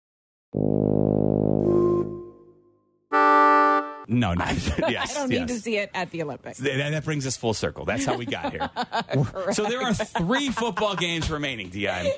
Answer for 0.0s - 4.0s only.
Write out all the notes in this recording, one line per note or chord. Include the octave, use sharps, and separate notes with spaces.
G#1
F4
D4 G4 A4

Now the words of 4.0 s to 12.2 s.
No, no. yes, I don't yes. need to see it at the Olympics. Th- That, that brings us full circle. That's how we got here. so there are three football games remaining, Dion.